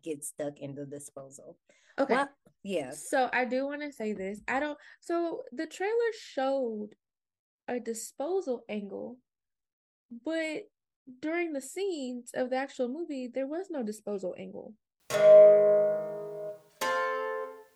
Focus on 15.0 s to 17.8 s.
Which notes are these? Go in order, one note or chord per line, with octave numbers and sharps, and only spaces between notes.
D#3 E3 F#3 G#3
C4 A4 F5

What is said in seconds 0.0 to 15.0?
gets stuck in the disposal. Okay. Well, yeah. So I do want to say this. I don't. So the trailer showed a disposal angle, but during the scenes of the actual movie, there was no disposal angle.